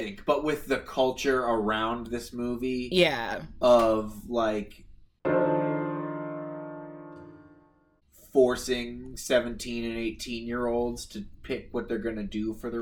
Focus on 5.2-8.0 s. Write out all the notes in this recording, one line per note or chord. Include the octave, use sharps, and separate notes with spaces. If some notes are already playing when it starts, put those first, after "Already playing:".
D#3 F3 D4 A4 C5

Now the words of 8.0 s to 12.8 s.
forcing 17 and 18 year olds to pick what they're going to do for the